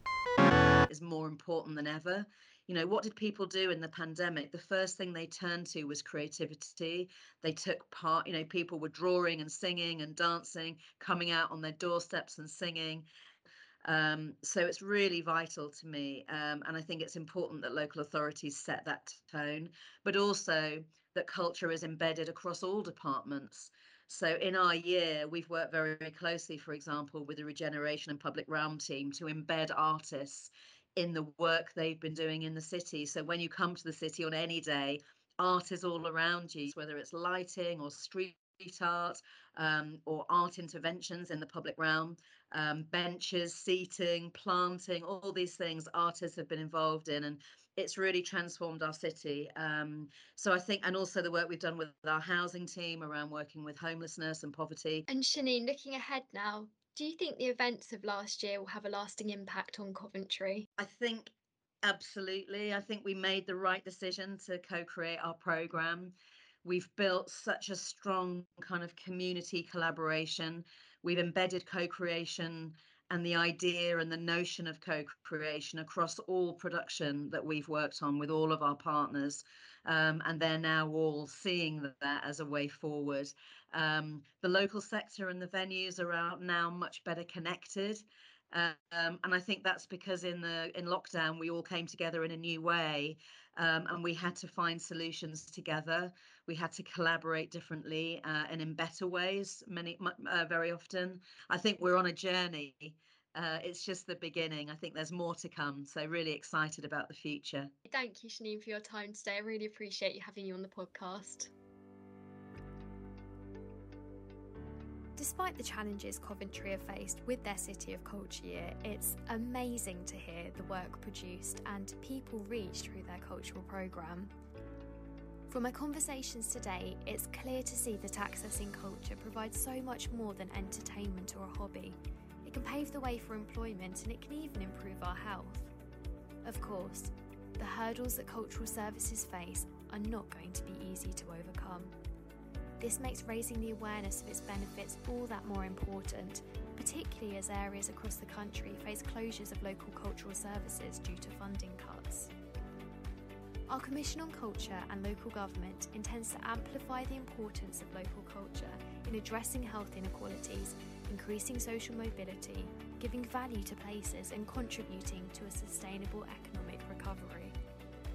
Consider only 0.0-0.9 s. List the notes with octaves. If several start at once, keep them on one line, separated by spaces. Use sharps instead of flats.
C6
B4
C#3 F3 G3 A3 C4 C#4
E2 B2 C#4 A4 F#5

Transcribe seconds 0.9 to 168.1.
is more important than ever you know what did people do in the pandemic the first thing they turned to was creativity they took part you know people were drawing and singing and dancing coming out on their doorsteps and singing um, so it's really vital to me. Um, and I think it's important that local authorities set that tone, but also that culture is embedded across all departments. So in our year, we've worked very, very closely, for example, with the Regeneration and Public Realm team to embed artists in the work they've been doing in the city. So when you come to the city on any day, art is all around you, whether it's lighting or street street art um, or art interventions in the public realm, um, benches, seating, planting, all these things artists have been involved in, and it's really transformed our city. Um, so I think, and also the work we've done with our housing team around working with homelessness and poverty. And Chenine, looking ahead now, do you think the events of last year will have a lasting impact on Coventry? I think absolutely. I think we made the right decision to co create our programme. We've built such a strong kind of community collaboration. We've embedded co creation and the idea and the notion of co creation across all production that we've worked on with all of our partners. Um, and they're now all seeing that as a way forward. Um, the local sector and the venues are now much better connected. Um, and I think that's because in the in lockdown we all came together in a new way, um, and we had to find solutions together. We had to collaborate differently uh, and in better ways. Many uh, very often, I think we're on a journey. Uh, it's just the beginning. I think there's more to come. So really excited about the future. Thank you, Chenine, for your time today. I really appreciate you having you on the podcast. Despite the challenges Coventry have faced with their City of Culture year, it's amazing to hear the work produced and people reached through their cultural programme. From my conversations today, it's clear to see that accessing culture provides so much more than entertainment or a hobby. It can pave the way for employment and it can even improve our health. Of course, the hurdles that cultural services face are not going to be easy to overcome. This makes raising the awareness of its benefits all that more important, particularly as areas across the country face closures of local cultural services due to funding cuts. Our Commission on Culture and Local Government intends to amplify the importance of local culture in addressing health inequalities, increasing social mobility, giving value to places, and contributing to a sustainable economic recovery.